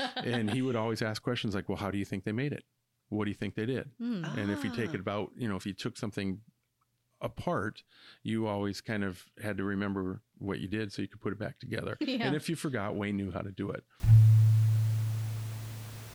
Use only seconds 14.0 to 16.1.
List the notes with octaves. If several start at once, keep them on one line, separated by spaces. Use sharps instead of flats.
A2 C#3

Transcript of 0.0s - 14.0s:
And he would always ask questions like, "Well, how do you think they made it? What do you think they did?" And if you take it about, you know, if you took something apart, you always kind of had to remember what you did so you could put it back together. Yeah. And if you forgot, Wayne knew how to do it.